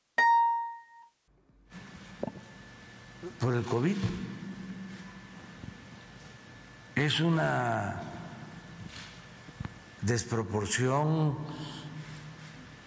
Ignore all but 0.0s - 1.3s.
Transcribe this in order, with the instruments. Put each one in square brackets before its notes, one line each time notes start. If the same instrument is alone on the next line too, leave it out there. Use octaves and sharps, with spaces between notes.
[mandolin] A#5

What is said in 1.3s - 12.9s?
Por el COVID. Es una desproporción,